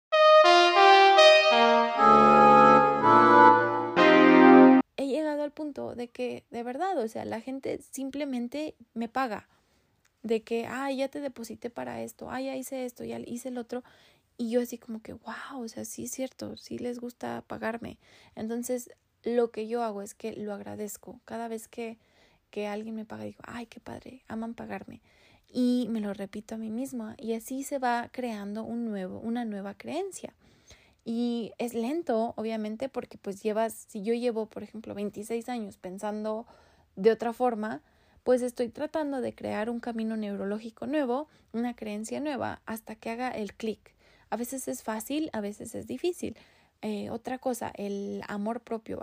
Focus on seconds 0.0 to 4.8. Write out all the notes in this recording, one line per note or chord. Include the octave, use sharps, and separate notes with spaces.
D#5
F4
G4
D#5
A#3
D2 C#4 G#4 A4 G#5
A#2 D4 E4 A4 B4
F3 C4 D#4 G4